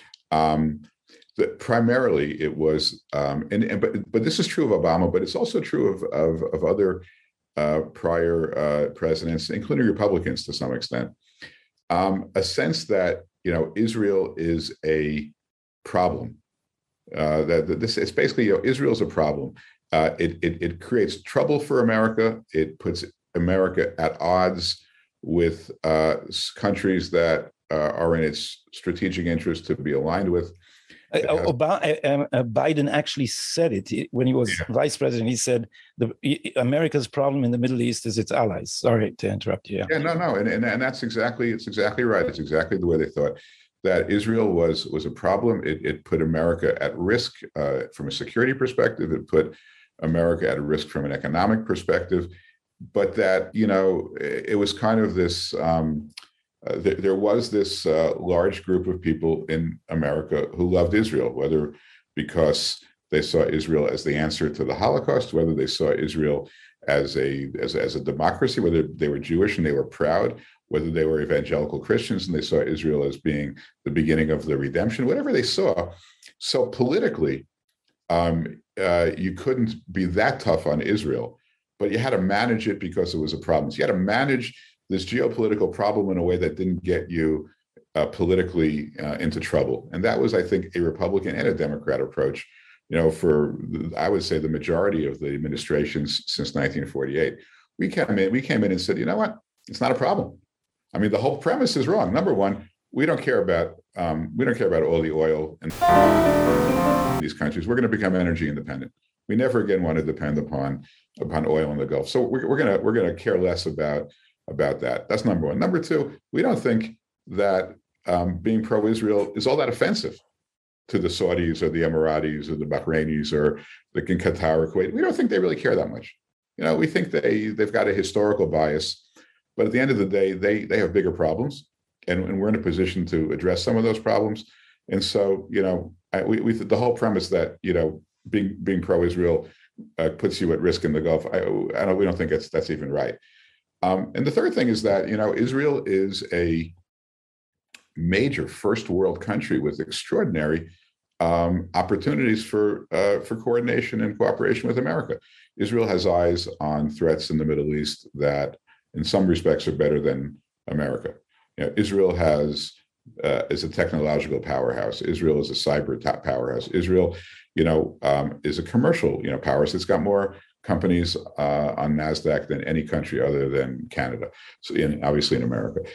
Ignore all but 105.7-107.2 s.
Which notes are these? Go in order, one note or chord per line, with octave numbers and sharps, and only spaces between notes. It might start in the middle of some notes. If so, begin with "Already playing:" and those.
F4
E1
D4
E4
E1 E4
D4
D2 B3
C4
F3
D4
C4
C3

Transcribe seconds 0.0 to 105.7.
Um, the, primarily, it was, um, and, and, but but this is true of Obama, but it's also true of of, of other uh, prior uh, presidents, including Republicans to some extent. Um, a sense that you know Israel is a problem uh, that, that, this it's basically you know, Israel's a problem. Uh, it, it it creates trouble for America. It puts America at odds with uh, countries that uh, are in its strategic interest to be aligned with. Obama, uh, Biden actually said it when he was yeah. vice president. He said the America's problem in the Middle East is its allies. Sorry to interrupt you. Yeah, yeah no, no, and, and and that's exactly it's exactly right. It's exactly the way they thought that Israel was was a problem. It, it put America at risk uh, from a security perspective. It put America at risk from an economic perspective. But that you know, it was kind of this. Um, uh, th- there was this uh, large group of people in America who loved Israel, whether because they saw Israel as the answer to the Holocaust, whether they saw Israel as a as, as a democracy, whether they were Jewish and they were proud, whether they were evangelical Christians and they saw Israel as being the beginning of the redemption, whatever they saw. So politically, um, uh, you couldn't be that tough on Israel, but you had to manage it because it was a problem. So you had to manage this geopolitical problem in a way that didn't get you uh, politically uh, into trouble. And that was, I think, a Republican and a Democrat approach. You know, for I would say the majority of the administrations since 1948, we came in. We came in and said, you know what? It's not a problem. I mean, the whole premise is wrong. Number one, we don't care about um, we don't care about all the oil in